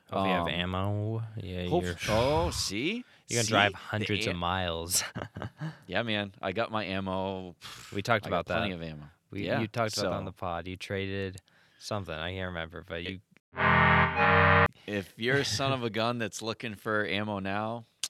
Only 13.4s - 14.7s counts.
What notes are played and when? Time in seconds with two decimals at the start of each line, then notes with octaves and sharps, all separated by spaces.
13.54 F2 C3 E3 G#3
14.16 F#2 D#3 G3 G#5